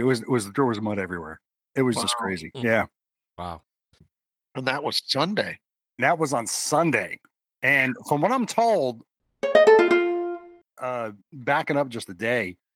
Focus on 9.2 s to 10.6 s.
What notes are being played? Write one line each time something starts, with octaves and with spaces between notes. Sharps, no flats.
C#5
D#5
A4
F4
F4